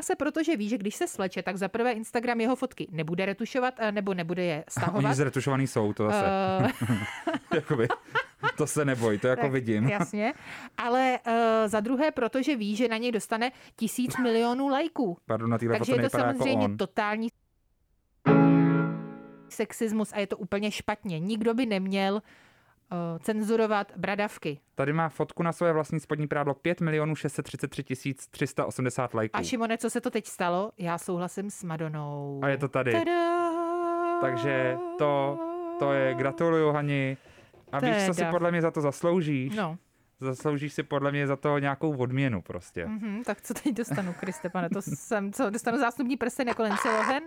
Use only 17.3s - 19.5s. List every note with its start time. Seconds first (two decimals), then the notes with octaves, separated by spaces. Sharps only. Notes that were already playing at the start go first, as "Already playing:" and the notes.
18.25 C#3 E3 A3 C#4